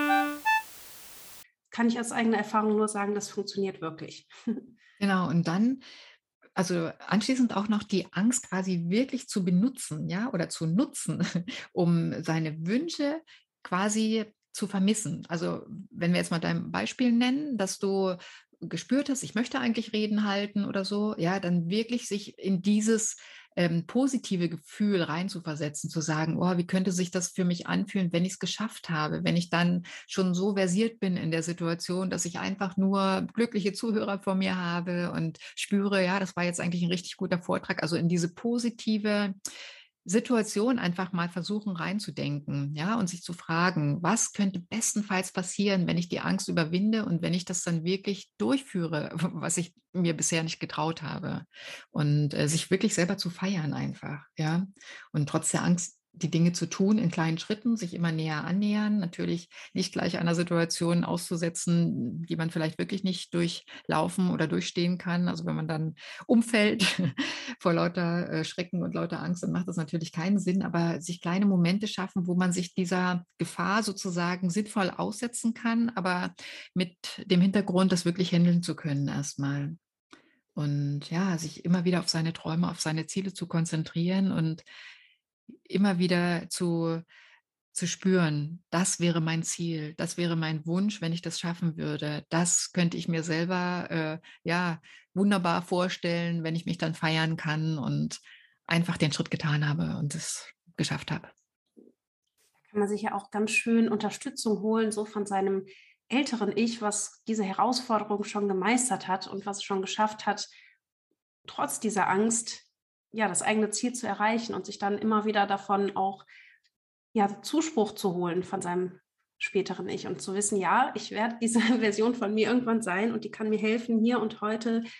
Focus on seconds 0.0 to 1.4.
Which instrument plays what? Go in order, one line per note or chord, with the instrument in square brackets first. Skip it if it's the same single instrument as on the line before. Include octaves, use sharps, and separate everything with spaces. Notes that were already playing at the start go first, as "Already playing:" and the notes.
Already playing: [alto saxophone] D4
[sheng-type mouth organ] G5
A5